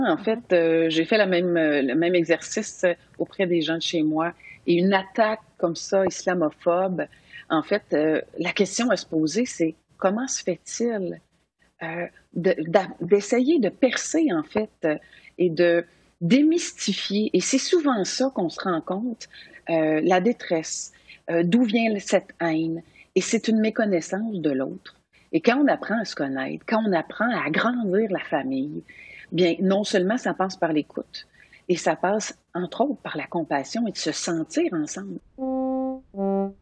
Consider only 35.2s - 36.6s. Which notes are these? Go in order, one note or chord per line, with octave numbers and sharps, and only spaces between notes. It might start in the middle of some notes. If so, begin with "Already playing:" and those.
C4
G3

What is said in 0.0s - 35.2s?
En fait, euh, j'ai fait la même, le même exercice auprès des gens de chez moi et une attaque comme ça, islamophobe, en fait, euh, la question à se poser, c'est comment se fait-il euh, d'essayer de, percer, en fait, euh, et de démystifier, et c'est souvent ça qu'on se rend compte, la détresse, d'où vient cette haine, et c'est une méconnaissance de l'autre. Et quand on apprend à se connaître, quand on apprend à agrandir la famille, bien, non seulement ça passe par l'écoute, et ça passe, entre autres, par la compassion et de se sentir ensemble.